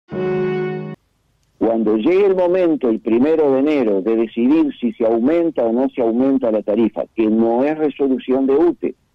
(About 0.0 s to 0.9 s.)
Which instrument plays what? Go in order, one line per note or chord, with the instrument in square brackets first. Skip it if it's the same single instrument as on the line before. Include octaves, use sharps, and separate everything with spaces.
[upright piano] F#2 D#3 G#3 C#4 [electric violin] F#4